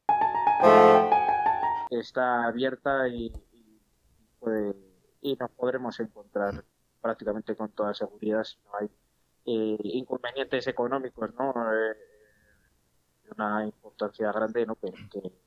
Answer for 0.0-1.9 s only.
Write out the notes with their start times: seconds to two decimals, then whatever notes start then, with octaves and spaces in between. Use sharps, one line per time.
0.09 G#5
0.21 A5
0.35 A#5
0.47 G#5
0.60 G#2 F3 A3 G5
0.77 F#5
0.94 G5
1.12 G#5
1.29 G#5
1.46 A5
1.63 A#5